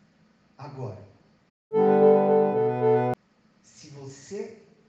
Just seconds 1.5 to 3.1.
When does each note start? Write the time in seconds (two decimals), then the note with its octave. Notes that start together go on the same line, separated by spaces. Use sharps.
1.73 D3 G3 B3 A4
1.87 B4
2.01 A4
2.13 B4
2.28 A4
2.40 B4
2.49 B2 B3 A4
2.66 B4
2.81 A4
2.93 B4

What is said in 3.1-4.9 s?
se você